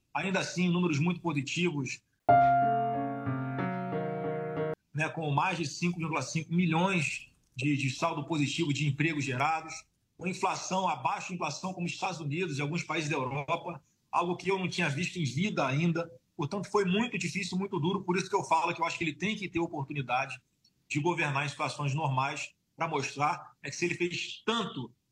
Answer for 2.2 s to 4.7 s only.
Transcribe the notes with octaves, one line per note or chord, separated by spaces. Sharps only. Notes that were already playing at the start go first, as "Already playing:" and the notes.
C3 F5
A3
C#4
C3
F#3
D#3
D#3
D#3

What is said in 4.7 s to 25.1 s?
né, com mais de 5,5 milhões de, de saldo positivo de empregos gerados, com inflação abaixo de inflação como os Estados Unidos e alguns países da Europa, algo que eu não tinha visto em vida ainda. Portanto, foi muito difícil, muito duro, por isso que eu falo que eu acho que ele tem que ter oportunidade de governar em situações normais para mostrar é que se ele fez tanto,